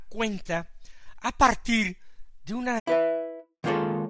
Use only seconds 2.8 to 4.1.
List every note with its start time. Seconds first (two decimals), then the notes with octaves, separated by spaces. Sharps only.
2.87 E4 B4 E5
3.64 D#3 G#3 A#3 F4 A4 C#5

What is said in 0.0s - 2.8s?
cuenta a partir de una